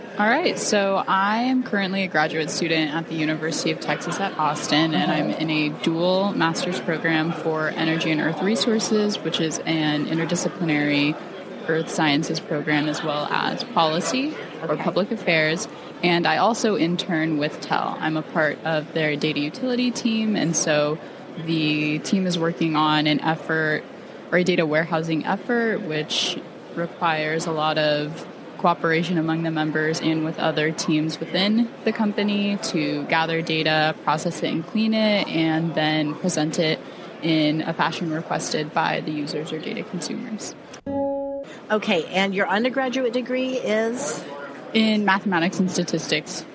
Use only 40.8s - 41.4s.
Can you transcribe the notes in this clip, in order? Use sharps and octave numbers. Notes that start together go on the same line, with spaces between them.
C#4